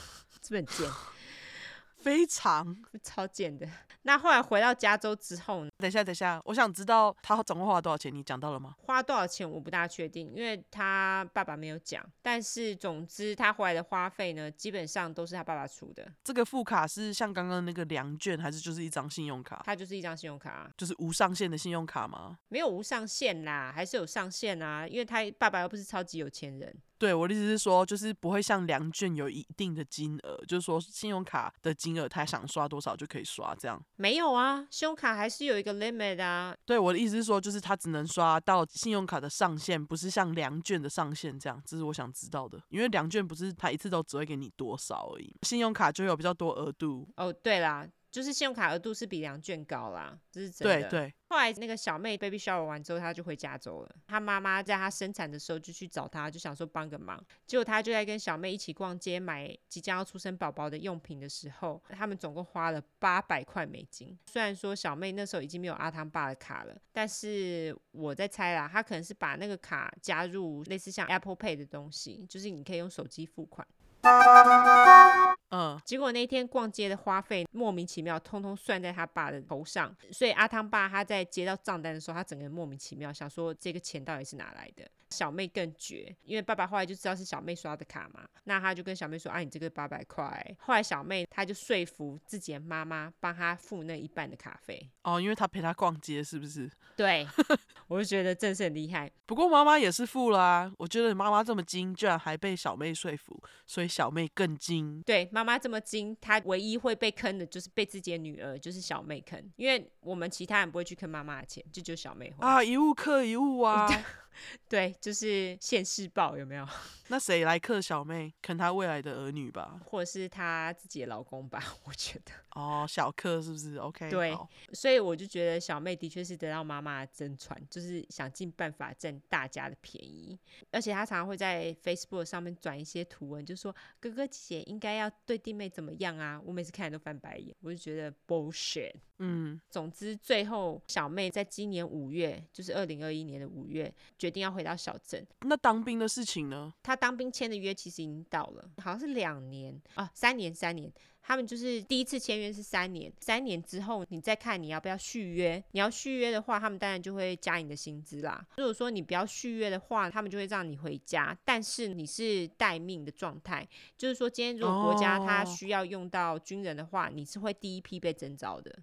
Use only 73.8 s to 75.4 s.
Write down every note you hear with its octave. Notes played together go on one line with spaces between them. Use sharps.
B3 A5
G5
B3
G5
B3
F#5
B3 G5
F#5
F#4 G5
F#4